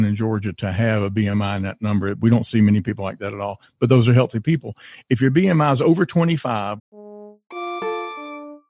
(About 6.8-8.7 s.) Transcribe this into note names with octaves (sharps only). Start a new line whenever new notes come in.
G#3
F4 D6
F4 A4
D4